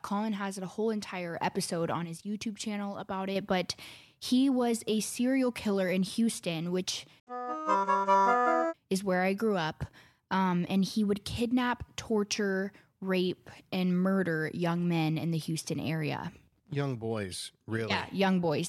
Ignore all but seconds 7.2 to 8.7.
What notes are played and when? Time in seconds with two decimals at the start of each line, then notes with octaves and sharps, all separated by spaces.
7.29 B3
7.48 D#4
7.67 G3 C5
7.87 G3 C#5
8.07 G3 D5
8.26 B3 F5
8.46 E4 F5